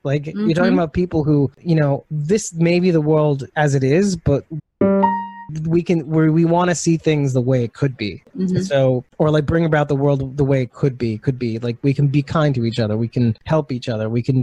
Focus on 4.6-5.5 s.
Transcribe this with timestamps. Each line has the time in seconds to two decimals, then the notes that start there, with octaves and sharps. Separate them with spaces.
4.81 G3
5.03 A#5